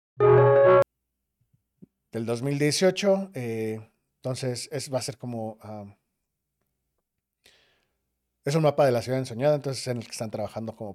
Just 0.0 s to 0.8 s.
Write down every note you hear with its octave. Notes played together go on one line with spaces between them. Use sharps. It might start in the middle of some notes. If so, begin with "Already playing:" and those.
B2 G#4
C#5
C#5
B2